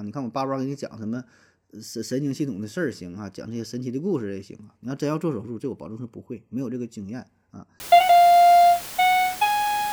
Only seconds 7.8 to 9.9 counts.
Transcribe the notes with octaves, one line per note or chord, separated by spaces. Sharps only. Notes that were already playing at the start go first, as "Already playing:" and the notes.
F5
F#5
F5
F#5
G#5